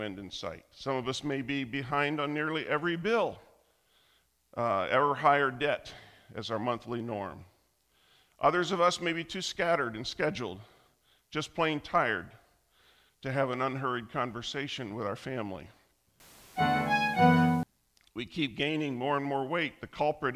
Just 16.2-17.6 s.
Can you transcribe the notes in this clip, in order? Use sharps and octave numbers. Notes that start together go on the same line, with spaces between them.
E2 D3 A3 F#5
G#5
F#2 E3 B3 F#5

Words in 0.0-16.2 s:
end in sight. Some of us may be behind on nearly every bill, uh, ever higher debt as our monthly norm. Others of us may be too scattered and scheduled, just plain tired to have an unhurried conversation with our family.